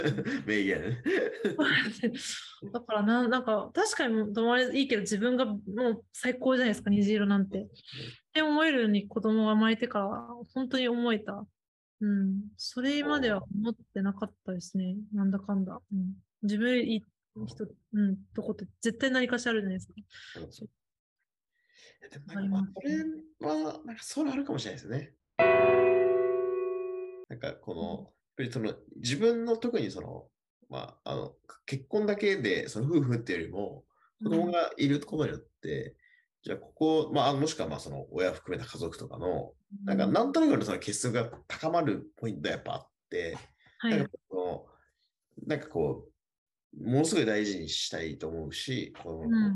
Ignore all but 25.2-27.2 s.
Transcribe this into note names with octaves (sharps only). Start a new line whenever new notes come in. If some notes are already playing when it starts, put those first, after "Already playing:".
F#4 G4 B4 E5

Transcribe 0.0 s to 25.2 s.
名言。だからな、なんか、確かに友達いいけど自分がもう最高じゃないですか、虹色なんて。って思えるように子供が生まれてから、本当に思えた。うん。それまでは思ってなかったですね。なんだかんだ。うん、自分いい人、うん、とこって絶対何かしらあるじゃないですか。そなんかまあ、これは、なんかそれあるかもしれないですね。